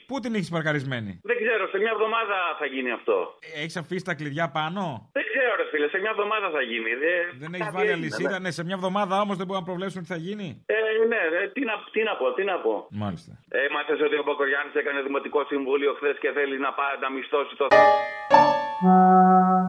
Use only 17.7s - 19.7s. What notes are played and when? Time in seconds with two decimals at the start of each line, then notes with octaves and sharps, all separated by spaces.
17.71 G#4 D5 D#5
18.31 C#5 D5 A5
18.81 F#3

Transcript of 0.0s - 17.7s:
πού την έχεις παρκαρισμένη; Δεν ξέρω, σε μια εβδομάδα θα γίνει αυτό. Έχεις αφήσει τα κλειδιά πάνω; Δεν ξέρω, ρε φίλε, σε μια εβδομάδα θα γίνει. Δεν, Δεν έχεις κάτι βάλει έγινε, αλυσίδα, ναι. ναι, σε μια εβδομάδα όμως δεν μπορούμε να προβλέψουμε τι θα γίνει; Ε, ναι, ναι, τι να, τι να πω, τι να πω. Μάλιστα. Έμαθες ότι ο Μπακογιάννης έκανε δημοτικό συμβούλιο χθες και θέλει να πάει να μισθώσει το